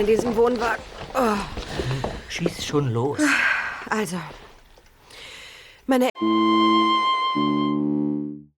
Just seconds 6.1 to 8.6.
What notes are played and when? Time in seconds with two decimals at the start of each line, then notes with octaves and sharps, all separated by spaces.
6.21 A2 C6
7.35 D2